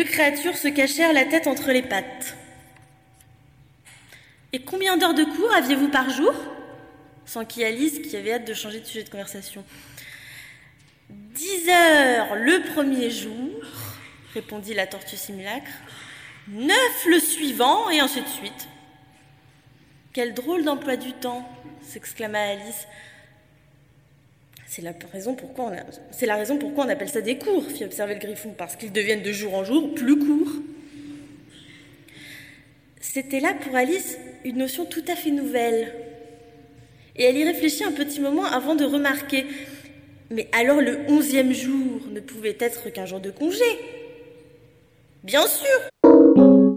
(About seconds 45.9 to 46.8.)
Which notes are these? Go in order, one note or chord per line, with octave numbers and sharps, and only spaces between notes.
C#4 D#4 E4 A#4 B4 C#5
G3 C4 G#4 C#5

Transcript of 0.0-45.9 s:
créatures se cachèrent la tête entre les pattes. Et combien d'heures de cours aviez-vous par jour? S'enquit Alice, qui avait hâte de changer de sujet de conversation. Dix heures le premier jour, répondit la tortue simulacre. Neuf le suivant, et ainsi de suite. Quel drôle d'emploi du temps s'exclama Alice. C'est la raison pourquoi on on appelle ça des cours, fit observer le griffon, parce qu'ils deviennent de jour en jour plus courts. C'était là pour Alice une notion tout à fait nouvelle. Et elle y réfléchit un petit moment avant de remarquer. Mais alors le onzième jour ne pouvait être qu'un jour de congé. Bien sûr